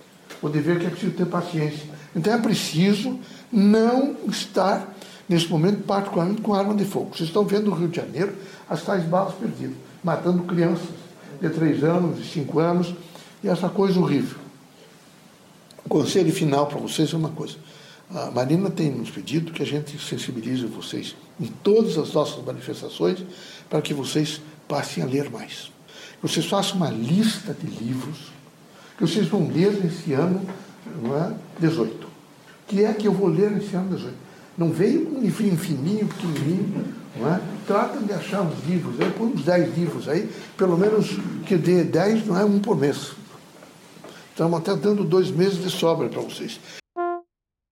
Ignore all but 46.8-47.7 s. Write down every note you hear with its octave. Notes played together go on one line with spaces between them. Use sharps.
F4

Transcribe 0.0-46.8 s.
O dever que é preciso ter paciência. Então é preciso não estar, nesse momento, particularmente com arma de fogo. Vocês estão vendo no Rio de Janeiro as tais balas perdidas, matando crianças de 3 anos, de 5 anos, e essa coisa horrível. O conselho final para vocês é uma coisa. A Marina tem nos pedido que a gente sensibilize vocês em todas as nossas manifestações para que vocês passem a ler mais. Que vocês façam uma lista de livros que vocês vão ler nesse ano não é, 18. O que é que eu vou ler nesse ano 18? Não veio com um livrinho fininho, pequenininho, não é? Trata de achar uns livros, põe uns 10 livros aí, pelo menos que dê 10, não é um por mês. Estamos até dando dois meses de sobra para vocês.